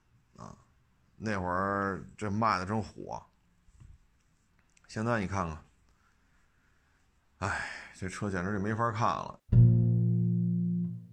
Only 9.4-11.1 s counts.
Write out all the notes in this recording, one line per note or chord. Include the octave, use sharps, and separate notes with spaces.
A#2 F3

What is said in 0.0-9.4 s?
啊，那会儿这卖的真火。现在你看看，哎，这车简直就没法看了。